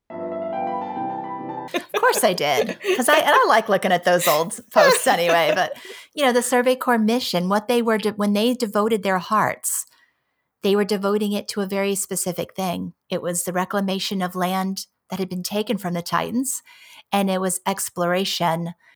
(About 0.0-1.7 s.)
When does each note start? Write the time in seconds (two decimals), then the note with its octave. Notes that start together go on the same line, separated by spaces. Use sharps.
0.10 G2 F3 B3 E5
0.21 E5
0.32 E5
0.42 F5
0.53 G2 F3 B3 G5
0.67 B5
0.81 A5
0.95 C3 E3 G3 G5
1.10 A5
1.24 B5
1.38 C3 E3 G3
1.49 A5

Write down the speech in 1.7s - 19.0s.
Did. of course I did. Because I and I like looking at those old posts anyway. But you know, the Survey Corps mission, what they were de- when they devoted their hearts, they were devoting it to a very specific thing. It was the reclamation of land that had been taken from the Titans, and it was exploration.